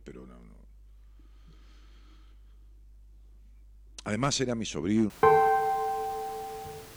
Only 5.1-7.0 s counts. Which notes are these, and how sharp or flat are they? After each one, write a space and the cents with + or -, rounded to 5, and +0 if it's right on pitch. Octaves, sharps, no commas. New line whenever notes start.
A4 +0 G5 -10 C6 +0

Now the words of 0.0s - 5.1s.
pero no, Además era mi sobrino,